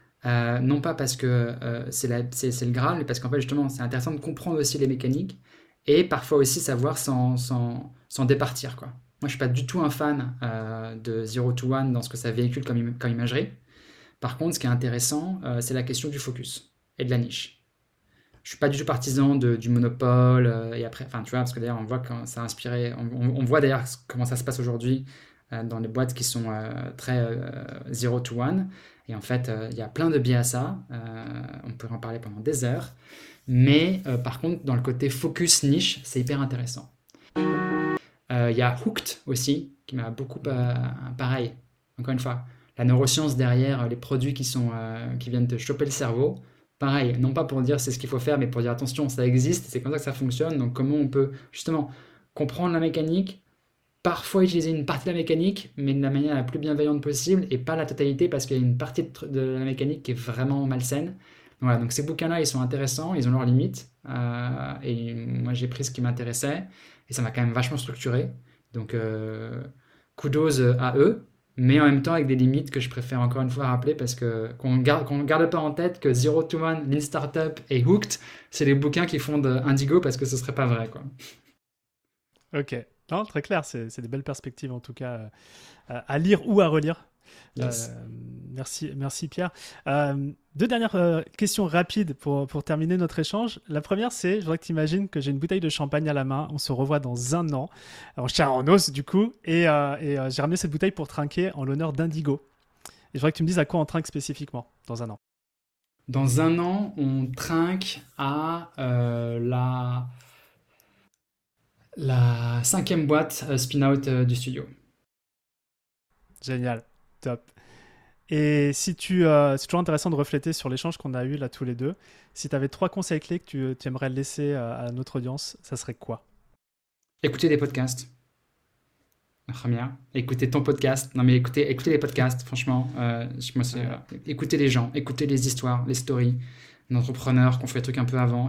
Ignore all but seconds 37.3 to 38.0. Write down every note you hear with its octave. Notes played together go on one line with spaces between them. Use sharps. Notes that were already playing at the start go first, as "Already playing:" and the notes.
D#3 F#3 F#4
D#3 F#3
D#3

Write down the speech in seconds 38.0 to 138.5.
Euh, il y a Hooked aussi, qui m'a beaucoup euh, pareil. Encore une fois, la neuroscience derrière euh, les produits qui, sont, qui viennent te choper le cerveau. Pareil, non pas pour dire c'est ce qu'il faut faire, mais pour dire attention, ça existe, c'est comme ça que ça fonctionne. Donc comment on peut justement comprendre la mécanique, parfois utiliser une partie de la mécanique, mais de la manière la plus bienveillante possible, et pas la totalité, parce qu'il y a une partie de la mécanique qui est vraiment malsaine. Voilà, donc ces bouquins-là, ils sont intéressants, ils ont leurs limites, et moi j'ai pris ce qui m'intéressait. Et ça m'a quand même vachement structuré. Donc, euh, kudos à eux, mais en même temps avec des limites que je préfère encore une fois rappeler parce que qu'on garde, qu'on garde pas en tête que Zero to One, Lean Startup et Hooked, c'est les bouquins qui fondent Indigo parce que ce serait pas vrai. Quoi. Ok. Non, très clair, c'est, des belles perspectives en tout cas euh, à lire ou à relire. Merci, merci Pierre. deux dernières questions rapides pour, pour terminer notre échange. La première, c'est, je voudrais que tu imagines que j'ai une bouteille de champagne à la main. On se revoit dans un an. Alors, je tiens en os du coup, et, et j'ai ramené cette bouteille pour trinquer en l'honneur d'Indigo. Et je voudrais que tu me dises à quoi on trinque spécifiquement dans un an. Dans un an, on trinque à la la cinquième boîte euh, spin-out euh, du studio. Génial, top. Et si tu, euh, c'est toujours intéressant de refléter sur l'échange qu'on a eu là tous les deux. Si tu avais trois conseils clés que tu, tu aimerais laisser à notre audience, ça serait quoi? Écouter des podcasts. La première. Écouter ton podcast. Non mais écoutez, écoutez les podcasts, franchement. Euh, moi, écouter les gens, écouter les histoires, les stories d'entrepreneurs qui ont fait des trucs un peu avant.